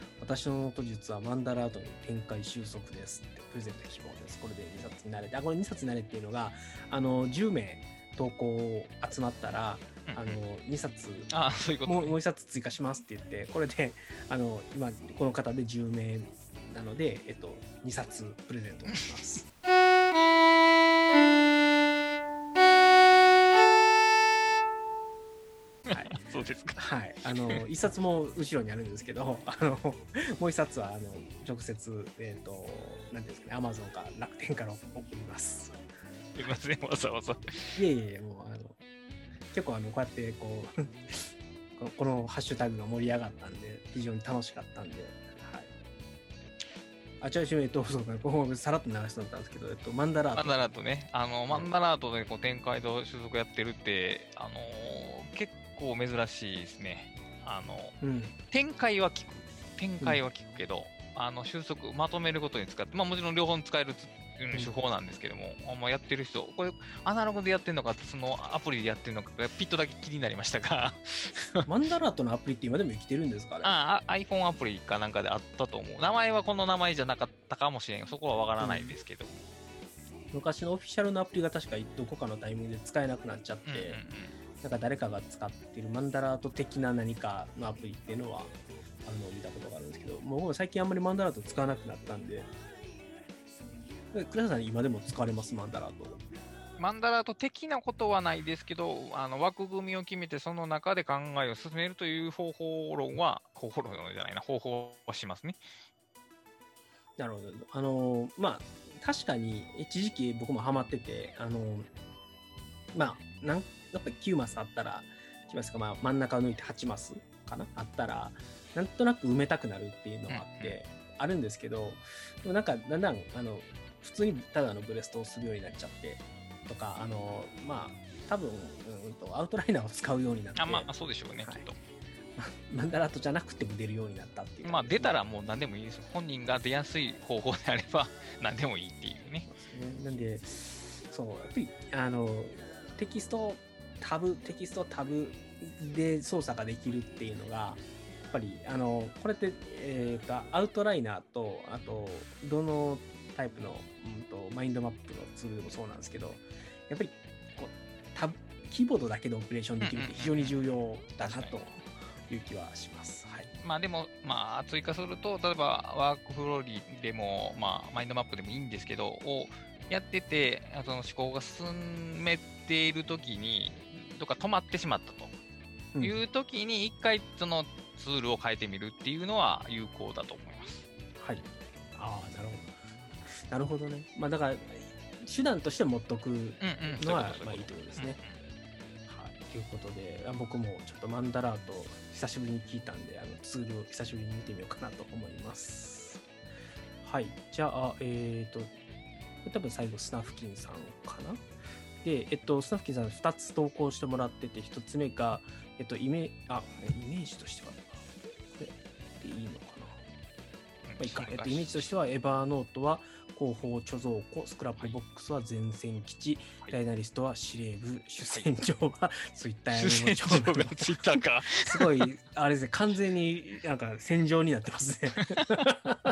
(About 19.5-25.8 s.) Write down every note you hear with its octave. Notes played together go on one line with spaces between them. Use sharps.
F#4
E4
D4
F#4
A4